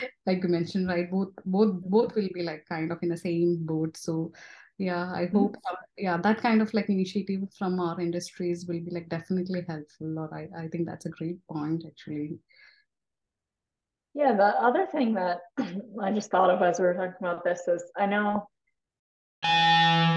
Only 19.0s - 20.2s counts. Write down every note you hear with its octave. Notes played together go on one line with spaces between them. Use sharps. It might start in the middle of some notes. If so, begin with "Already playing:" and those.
E3 G#5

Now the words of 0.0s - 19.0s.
like you mentioned right both both both will be like kind of in the same boat so yeah i mm-hmm. hope yeah that kind of like initiative from our industries will be like definitely helpful or i, I think that's a great point actually yeah the other thing that i just thought of as we were talking about this is i know